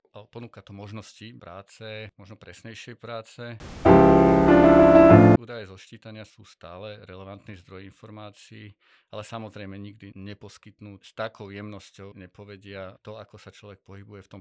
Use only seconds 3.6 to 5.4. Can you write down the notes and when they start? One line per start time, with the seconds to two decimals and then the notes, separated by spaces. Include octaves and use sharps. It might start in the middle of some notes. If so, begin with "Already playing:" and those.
3.85 C#2 C#3 F3 E4 G4
4.48 D4 F4
4.64 E4
4.79 E4
4.95 E4
5.10 A1 A2 F3 D4 F4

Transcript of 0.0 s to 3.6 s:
ponúka to možnosti práce, možno presnejšej práce.